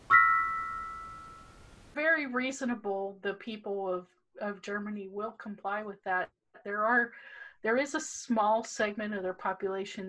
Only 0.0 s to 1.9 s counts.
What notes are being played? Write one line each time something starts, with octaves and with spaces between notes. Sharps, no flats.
C#6 E6 F6 A#6 B6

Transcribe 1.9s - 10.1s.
very reasonable. The people of of Germany will comply with that. There are there is a small segment of their population